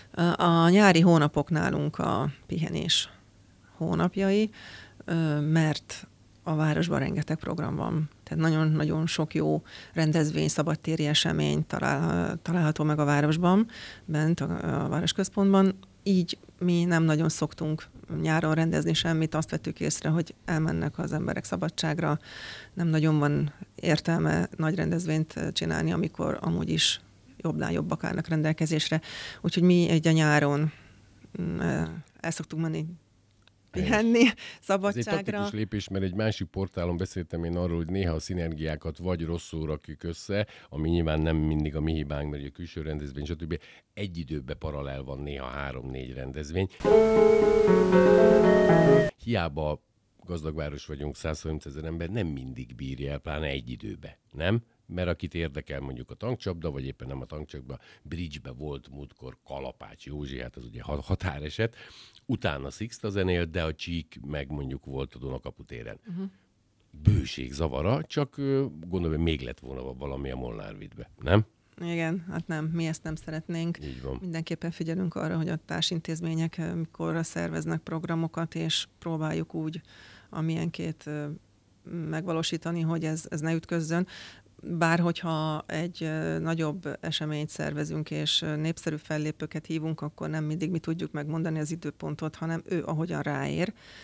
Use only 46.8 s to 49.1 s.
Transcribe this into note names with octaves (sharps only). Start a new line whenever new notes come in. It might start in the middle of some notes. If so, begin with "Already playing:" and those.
G#3 C5
A3 A4
G#3
G#3
F#3
F#3 C5
G#3
A3
G#3
F#3 D#5
E3
C#3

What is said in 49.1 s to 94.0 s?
Hiába gazdag város vagyunk, 130 ezer ember nem mindig bírja el, pláne egy időbe, nem? Mert akit érdekel mondjuk a tankcsapda, vagy éppen nem a tankcsapda, bridgebe volt múltkor Kalapács Józsi, hát az ugye határeset, utána Sixta zenél, de a csík meg mondjuk volt a Dunakapu téren. Uh-huh. Bőség zavara, csak gondolom, hogy még lett volna valami a Molnár vidbe, nem? Igen, hát nem, mi ezt nem szeretnénk. Így van. Mindenképpen figyelünk arra, hogy a társintézmények mikor szerveznek programokat, és próbáljuk úgy amilyen két megvalósítani, hogy ez, ez ne ütközzön bár hogyha egy nagyobb eseményt szervezünk, és népszerű fellépőket hívunk, akkor nem mindig mi tudjuk megmondani az időpontot, hanem ő ahogyan ráér.